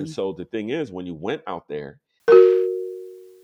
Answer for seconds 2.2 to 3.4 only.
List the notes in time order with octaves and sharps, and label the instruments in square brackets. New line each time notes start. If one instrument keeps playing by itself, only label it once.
[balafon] F#4 A#4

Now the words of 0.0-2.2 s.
And so the thing is, when you went out there